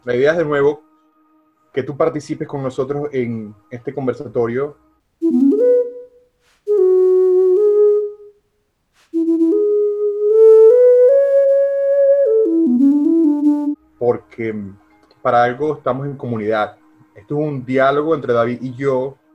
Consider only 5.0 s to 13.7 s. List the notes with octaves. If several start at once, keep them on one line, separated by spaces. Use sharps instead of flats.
E4
B3
C#4
G#4
A4
B4
G#4
F#4
G#4
E4
E4
E4
G#4
A4
B4
C#5
C#5
A4
E4
B3
C#4
D4
E4
D4
D4